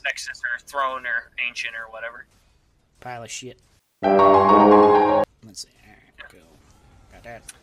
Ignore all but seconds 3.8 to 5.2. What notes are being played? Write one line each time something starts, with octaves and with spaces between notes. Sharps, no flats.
G2 E5 G5
A#5 C#6
G#5 C6
G#2 A#5 C#6
G5 A#5
G#5 C6
G#5 C6
G5 A#5
C#5